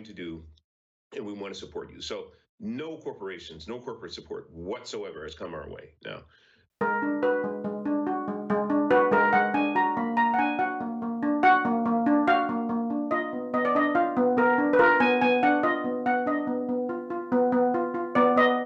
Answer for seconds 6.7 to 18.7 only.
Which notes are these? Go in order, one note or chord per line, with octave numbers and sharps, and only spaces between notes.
G#3 A#4
D4
F#4 B4
G#3
G#3
D4
F#4
G#3
G#3
D4
F#4 B4
G#3 A#4
G#3 F#5
D4 G#5
F#4 A#5
A#3 B5
A#3 A#5
F#5
D4 G#5
F#4 F#5
A#3
A#3
D4
F#4 F#5
A#3
A#3
D4
F#4 F5
A#3
A#3
D4
F4 D#5
B3
B3 D#5
D5
D4 D#5
F4 F5
B3
B3 A#4
D4
B4
F4 A#4
B3 G#5
B3 G#5
D4 F#5
F4 D#5
B3
B3 F#5
D4 D#5
B3
B3
F4
F4
B3
B3
F4
F4
B3 D5
B3 D#5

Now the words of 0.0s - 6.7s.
to do, and we want to support you. So no corporations, no corporate support whatsoever has come our way. Now,